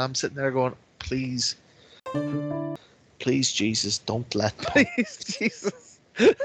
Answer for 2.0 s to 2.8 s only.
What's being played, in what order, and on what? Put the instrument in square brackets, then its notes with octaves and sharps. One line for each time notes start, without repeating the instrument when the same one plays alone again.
[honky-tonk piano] C5
[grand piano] D3 [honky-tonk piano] D5
[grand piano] D3
E4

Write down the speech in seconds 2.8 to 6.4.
please, Jesus, don't let Punk." Please, Jesus.